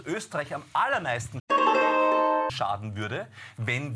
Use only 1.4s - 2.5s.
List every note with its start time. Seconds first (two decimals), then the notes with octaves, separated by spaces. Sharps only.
1.50 D#4 C#5
1.58 C5
1.66 A4
1.75 C5
1.81 D#4
2.12 A4